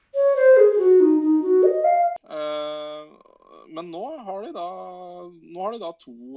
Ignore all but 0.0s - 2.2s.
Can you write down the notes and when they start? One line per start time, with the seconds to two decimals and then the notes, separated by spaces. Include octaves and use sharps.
0.15 C#5
0.36 C5
0.57 G#4
0.72 G#4
0.78 F#4
1.00 D#4
1.21 D#4
1.42 F#4
1.63 D#5
1.84 F5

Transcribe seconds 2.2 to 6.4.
Eh, men nå har de da Nå har de da to